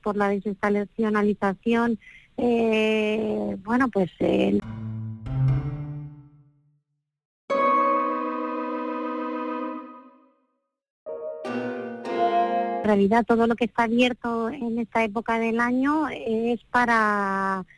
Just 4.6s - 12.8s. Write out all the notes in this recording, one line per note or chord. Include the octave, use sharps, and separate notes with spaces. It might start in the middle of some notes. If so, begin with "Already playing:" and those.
A2
C3
D3
B3 C4 D#4 C#5
A#4 C#5 D#5
A#2 B3 G4
G#3 A#3 C4 F4 A4
C5 G#5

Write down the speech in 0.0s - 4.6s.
por la desestacionalización eh, bueno pues eh, en